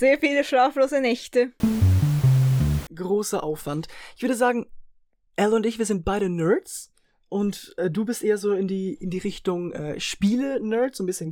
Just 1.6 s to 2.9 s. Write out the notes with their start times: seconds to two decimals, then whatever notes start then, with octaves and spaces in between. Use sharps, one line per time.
1.63 A3
1.81 F#2
2.02 D3
2.24 C3
2.60 D2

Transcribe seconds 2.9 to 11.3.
großer Aufwand. Ich würde sagen, Elle und ich, wir sind beide Nerds. Und äh, du bist eher so in die in die Richtung äh, Spiele-Nerd, so ein bisschen